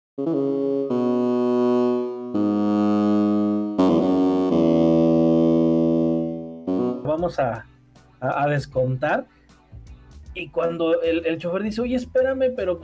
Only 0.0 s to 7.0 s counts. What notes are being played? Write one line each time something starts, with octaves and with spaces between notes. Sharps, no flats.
C#3
E3
C#3
B2
G#2
F#2
E2
F#2
E2
F#2
B2